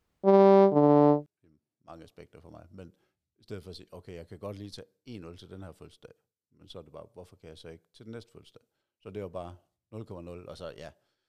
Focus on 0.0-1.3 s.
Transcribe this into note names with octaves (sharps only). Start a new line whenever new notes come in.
G3
D3